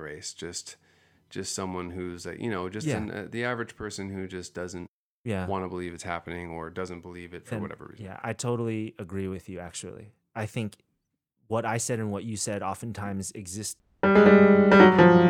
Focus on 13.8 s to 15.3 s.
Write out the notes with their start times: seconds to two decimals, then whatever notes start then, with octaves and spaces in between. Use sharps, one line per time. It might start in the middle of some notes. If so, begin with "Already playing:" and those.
14.03 G3
14.15 G#3
14.26 G3
14.72 G3
14.80 F#3
14.98 F3